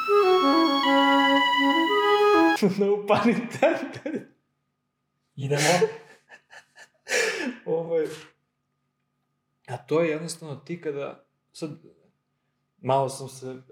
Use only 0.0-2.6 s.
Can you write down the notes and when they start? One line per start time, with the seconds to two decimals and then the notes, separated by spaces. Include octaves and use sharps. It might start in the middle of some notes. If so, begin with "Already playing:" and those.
Already playing: E6
0.08 G#4
0.23 F#4 C#6
0.42 C#4
0.53 E4
0.67 C#4
0.83 C#4 B5
1.58 C#4
1.74 E4
1.88 G#4
2.03 G#4 G#5
2.19 G#4
2.34 E4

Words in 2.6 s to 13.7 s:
no pun intended. Idemo. ovaj, a to je jednostavno ti kada, sad, malo sam se,